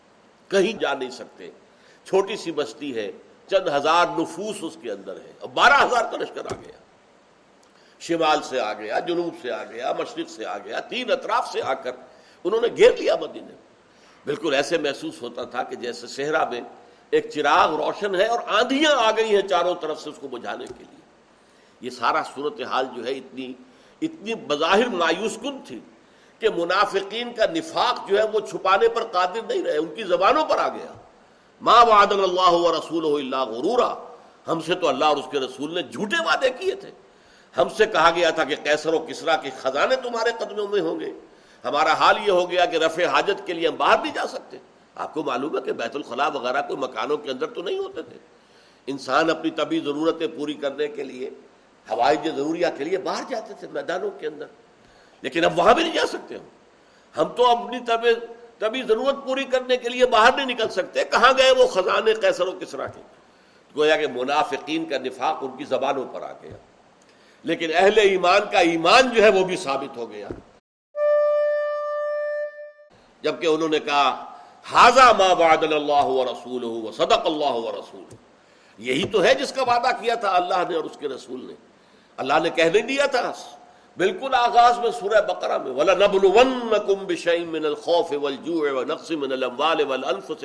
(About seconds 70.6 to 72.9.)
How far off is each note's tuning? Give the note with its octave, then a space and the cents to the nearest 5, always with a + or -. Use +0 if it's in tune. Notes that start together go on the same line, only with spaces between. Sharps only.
D5 +15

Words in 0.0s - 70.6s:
کہیں جا نہیں سکتے۔ چھوٹی سی بستی ہے، چند ہزار نفوس اس کے اندر ہے۔ اور بارہ ہزار کا لشکر آ گیا۔ شمال سے آ گیا، جنوب سے آ گیا، مشرق سے آ گیا، تین اطراف سے آ کر انہوں نے گھیر لیا مدینے بالکل ایسے محسوس ہوتا تھا کہ جیسے صحرا میں ایک چراغ روشن ہے اور آندیاں آ گئی ہیں چاروں طرف سے اس کو بجھانے کے لیے۔ یہ سارا صورت حال جو ہے اتنی اتنی بظاہر مایوس کن تھی کہ منافقین کا نفاق جو ہے وہ چھپانے پر قادر نہیں رہے، ان کی زبانوں پر آ گیا۔ ماں وعد اللہ و رسول اللہ غرورا۔ ہم سے تو اللہ اور اس کے رسول نے جھوٹے وعدے کیے تھے۔ ہم سے کہا گیا تھا کہ کیسر و کسرا کے خزانے تمہارے قدموں میں ہوں گے۔ ہمارا حال یہ ہو گیا کہ رفع حاجت کے لیے ہم باہر نہیں جا سکتے۔ آپ کو معلوم ہے کہ بیت الخلاء وغیرہ کوئی مکانوں کے اندر تو نہیں ہوتے تھے۔ انسان اپنی طبی ضرورتیں پوری کرنے کے لیے ہوائی ضروریات کے لیے باہر جاتے تھے میدانوں کے اندر۔ لیکن اب وہاں بھی نہیں جا سکتے ہم۔ ہم تو اپنی طبی طبی ضرورت پوری کرنے کے لیے باہر نہیں نکل سکتے، کہاں گئے وہ خزانے کیسر و کسرا کے گویا کہ منافقین کا نفاق ان کی زبانوں پر آ گیا۔ لیکن اہل ایمان کا ایمان جو ہے وہ بھی ثابت ہو گیا۔